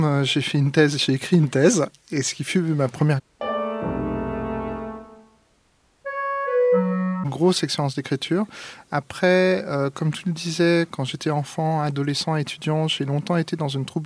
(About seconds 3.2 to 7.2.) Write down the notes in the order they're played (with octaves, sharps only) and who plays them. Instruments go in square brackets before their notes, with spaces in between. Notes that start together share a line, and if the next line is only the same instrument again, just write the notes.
[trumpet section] A3 A#3 G#4 [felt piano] D5
[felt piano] F1 B1
[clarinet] C#5
B4
F#3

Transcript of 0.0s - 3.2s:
euh, j'ai fait une thèse, j'ai écrit une thèse, et ce qui fut ma première